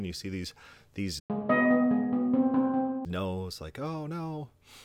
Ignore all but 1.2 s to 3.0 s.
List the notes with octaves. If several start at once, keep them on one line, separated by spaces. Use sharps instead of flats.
G#3
B3 D#5
B3
G#3
B3
C4
C4
C4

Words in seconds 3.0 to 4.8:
no's like, "Oh no.